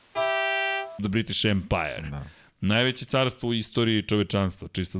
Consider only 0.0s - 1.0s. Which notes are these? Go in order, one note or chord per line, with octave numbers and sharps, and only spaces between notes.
E4 G4 D6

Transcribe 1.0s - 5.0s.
the British Empire. Da. Najveće carstvo u istoriji čovečanstva, čisto